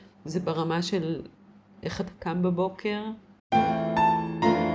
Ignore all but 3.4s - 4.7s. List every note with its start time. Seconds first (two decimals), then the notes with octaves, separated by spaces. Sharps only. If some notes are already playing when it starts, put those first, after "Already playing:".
3.52 E2 E3 A3 C4 F4 G5
3.97 A5
4.42 F2 E3 A3 D4 F4 A#5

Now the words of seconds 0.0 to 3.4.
זה ברמה של איך אתה קם בבוקר,